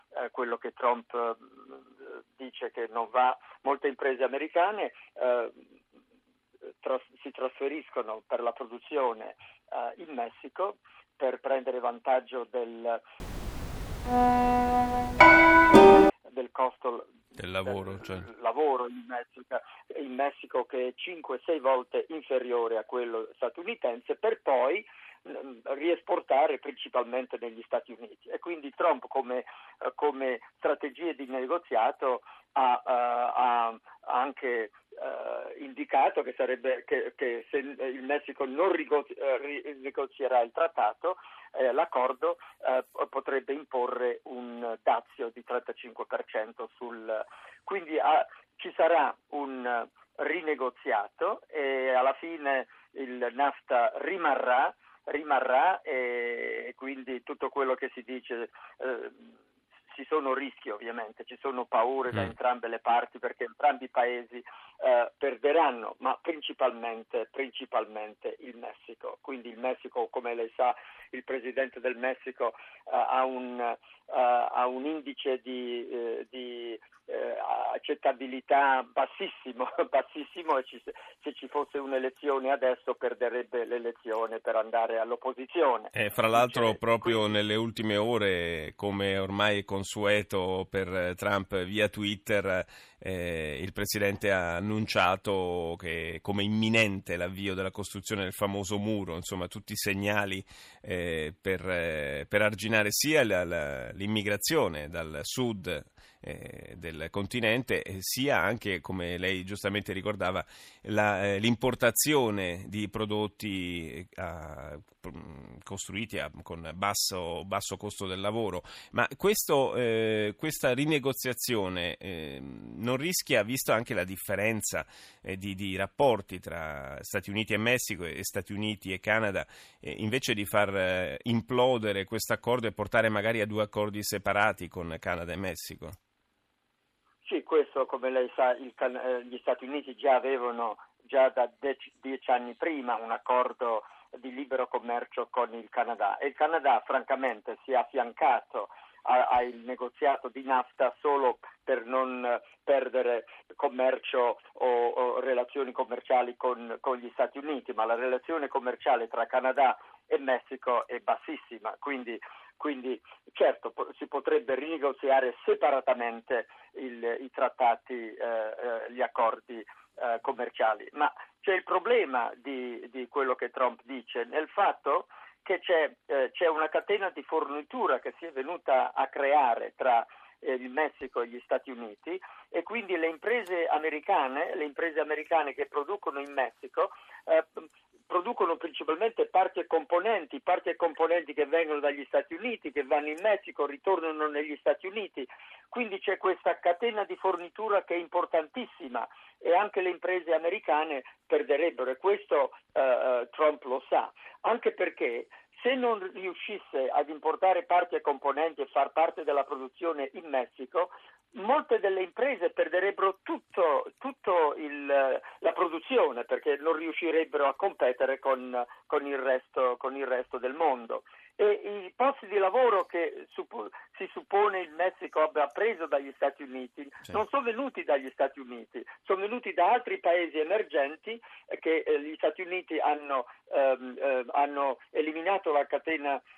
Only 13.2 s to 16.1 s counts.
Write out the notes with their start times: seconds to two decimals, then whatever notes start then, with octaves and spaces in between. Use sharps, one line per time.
14.08 B3
15.20 E4 B5 F#6 C#7
15.74 G3 D#4 G4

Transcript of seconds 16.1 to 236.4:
del costo del lavoro, del cioè. lavoro in, Messico, in Messico che è 5-6 volte inferiore a quello statunitense per poi mm, riesportare principalmente negli Stati Uniti e quindi Trump come, eh, come strategia di negoziato ha, ha, ha anche uh, indicato che, sarebbe, che, che, se il Messico non negozierà il trattato, eh, l'accordo eh, potrebbe imporre un dazio di 35% sul... Quindi ah, ci sarà un rinegoziato e alla fine il NAFTA rimarrà, rimarrà e quindi tutto quello che si dice eh, ci sono rischi ovviamente, ci sono paure da mm. entrambe le parti perché entrambi i paesi eh, perderanno, ma principalmente, principalmente, il Messico. Quindi il Messico, come lei sa, il presidente del Messico eh, ha, un, eh, ha, un, indice di, eh, di accettabilità bassissimo, bassissimo e ci, se ci fosse un'elezione adesso perderebbe l'elezione per andare all'opposizione. Eh, fra l'altro proprio nelle ultime ore, come ormai è consueto per Trump via Twitter, eh, il Presidente ha annunciato che come imminente l'avvio della costruzione del famoso muro, insomma tutti i segnali eh, eh, per, arginare sia la, la, l'immigrazione dal sud eh, del continente, sia anche, come lei giustamente ricordava, la, eh, l'importazione di prodotti a, costruiti a, con basso, basso, costo del lavoro. Ma questo, eh, questa rinegoziazione non non rischia, visto anche la differenza eh, di, di, rapporti tra Stati Uniti e Messico e Stati Uniti e Canada, eh, invece di far eh, implodere questo accordo e portare magari a due accordi separati con Canada e Messico? Sì, questo come lei sa Can- eh, gli Stati Uniti già avevano già da dec- dieci anni prima un accordo di libero commercio con il Canada. E il Canada francamente si è affiancato al negoziato di NAFTA solo per non perdere commercio o, o relazioni commerciali con, con, gli Stati Uniti, ma la relazione commerciale tra Canada e Messico è bassissima, quindi, quindi certo si potrebbe rinegoziare separatamente il, i trattati, eh, eh, gli accordi eh, commerciali, ma c'è il problema di, di, quello che Trump dice nel fatto che c'è, eh, c'è una catena di fornitura che si è venuta a creare tra eh, il Messico e gli Stati Uniti e quindi le imprese americane, le imprese americane che producono in Messico eh, producono principalmente parti e componenti, parti e componenti che vengono dagli Stati Uniti, che vanno in Messico, ritornano negli Stati Uniti. Quindi c'è questa catena di fornitura che è importantissima e anche le imprese americane perderebbero e questo uh, Trump lo sa, anche perché se non riuscisse ad importare parti e componenti e far parte della produzione in Messico, molte delle imprese perderebbero il, la produzione perché non riuscirebbero a competere con, con, il resto, con il resto del mondo e i posti di lavoro che si suppone il Messico abbia preso dagli Stati Uniti sì. non sono venuti dagli Stati Uniti, sono venuti da altri paesi emergenti che eh, gli Stati Uniti hanno, ehm, eh, hanno eliminato la catena